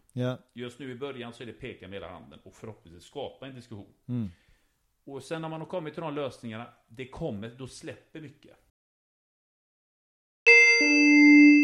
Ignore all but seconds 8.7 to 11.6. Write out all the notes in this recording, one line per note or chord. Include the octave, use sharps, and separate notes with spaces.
A#4 C7 E7
D4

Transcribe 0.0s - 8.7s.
Ja. Just nu i början så är det peka med hela handen och förhoppningsvis skapa en diskussion. Mm. Och sen när man har kommit till de lösningarna, det kommer, då släpper mycket.